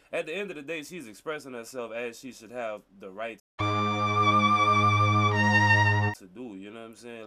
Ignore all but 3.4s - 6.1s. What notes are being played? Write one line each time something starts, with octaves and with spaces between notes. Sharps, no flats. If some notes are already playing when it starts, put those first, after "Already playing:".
G#2 D6
A#5